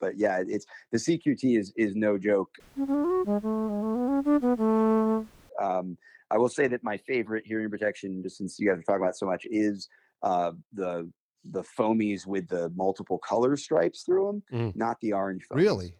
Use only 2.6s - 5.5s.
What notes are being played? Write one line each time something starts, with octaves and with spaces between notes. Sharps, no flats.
C#4
C#4
D4
F4
F#4
G#3
A3
G#3
A3
B3
C#4
D4
B3
A3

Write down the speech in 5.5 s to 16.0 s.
Um, I will say that my favorite hearing protection, just since you guys are talking about it so much, is uh, the the foamies with the multiple color stripes through them, Mm. not the orange. Foamies. Really?